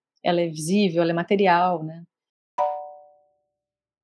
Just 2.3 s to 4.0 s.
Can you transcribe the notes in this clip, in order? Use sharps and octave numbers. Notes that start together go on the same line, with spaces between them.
D5 F#5 A#5 B5